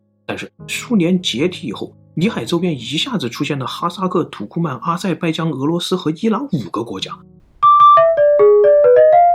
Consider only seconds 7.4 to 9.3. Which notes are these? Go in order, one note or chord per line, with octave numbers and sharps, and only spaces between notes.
D6
D6
E5
D5
G#4
D5
B4
D#5
F5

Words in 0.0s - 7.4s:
但是苏联解体以后，里海周边一下子出现了哈萨克、土库曼、阿塞拜疆、俄罗斯和伊朗五个国家，